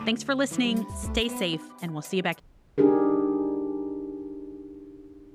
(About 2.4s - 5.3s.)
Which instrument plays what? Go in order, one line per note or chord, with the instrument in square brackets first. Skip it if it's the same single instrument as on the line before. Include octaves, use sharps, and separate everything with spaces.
[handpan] D4 D#4 G4 G#4 A#4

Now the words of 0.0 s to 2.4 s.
Thanks for listening. Stay safe, and we'll see you back